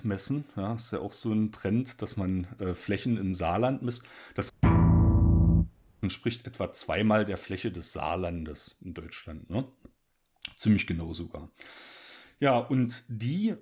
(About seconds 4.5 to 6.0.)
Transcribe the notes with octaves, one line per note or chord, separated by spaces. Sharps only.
A1 E2 G2 E3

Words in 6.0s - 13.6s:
entspricht etwa zweimal der Fläche des Saarlandes in Deutschland. Ne? Ziemlich genau sogar. Ja, und die